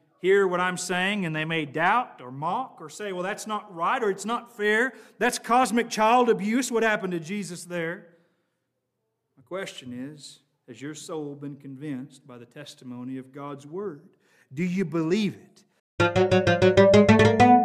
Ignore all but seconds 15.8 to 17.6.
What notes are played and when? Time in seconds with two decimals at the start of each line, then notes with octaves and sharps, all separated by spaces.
16.00 F3
16.16 F#3
16.32 F#3
16.47 F3
16.62 F#3
16.77 G3
16.94 G#3
17.09 A3
17.19 A3
17.25 A#3
17.40 B3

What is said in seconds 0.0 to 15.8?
hear what I'm saying and they may doubt or mock or say, well, that's not right or it's not fair. That's cosmic child abuse. What happened to Jesus there? My question is has your soul been convinced by the testimony of God's Word? Do you believe it?